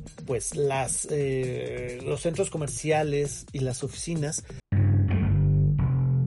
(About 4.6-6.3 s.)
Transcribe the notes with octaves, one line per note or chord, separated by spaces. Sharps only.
G2 C#3
F#2 D#3 A3
G1
F1